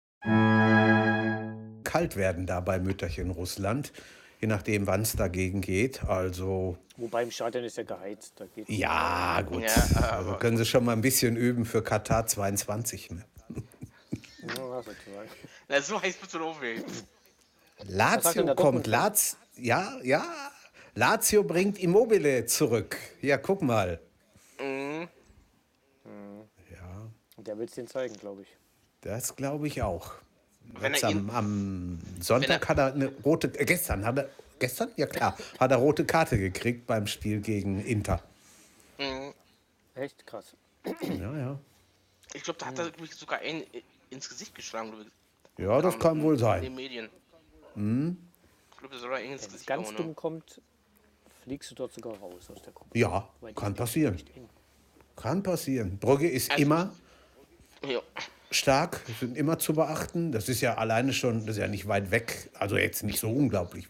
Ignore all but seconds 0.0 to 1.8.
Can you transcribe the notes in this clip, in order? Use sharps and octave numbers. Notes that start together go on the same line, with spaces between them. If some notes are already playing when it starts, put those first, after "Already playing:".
A2 G#5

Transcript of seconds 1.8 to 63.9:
kalt werden da bei Mütterchen Russland, je nachdem, wann es dagegen geht. Also. Wobei im Stadion ist ja geheizt. Da geht ja, gut. Ja, also können Sie schon mal ein bisschen üben für Katar 22. Ne? Ja, Na, so heißt es auch Lazio kommt. Laz ja, ja. Lazio bringt Immobile zurück. Ja, guck mal. Mhm. Ja. Und der will es den zeigen, glaube ich. Das glaube ich auch. Wenn er am, am Sonntag er, hat er eine rote, äh, gestern hat er, gestern? Ja klar, hat er rote Karte gekriegt beim Spiel gegen Inter. Mhm. Echt krass. Ja, ja. Ich glaube, da hat er sogar einen ins Gesicht geschlagen. Ja, das kann wohl sein. In den Medien. Mhm. Ich glaube, sogar ins Wenn es ganz dumm kommt, fliegst du dort sogar raus aus der Gruppe. Ja, kann passieren. Kann passieren. Brugge ist also, immer ja. Stark, sind immer zu beachten. Das ist ja alleine schon, das ist ja nicht weit weg, also jetzt nicht so unglaublich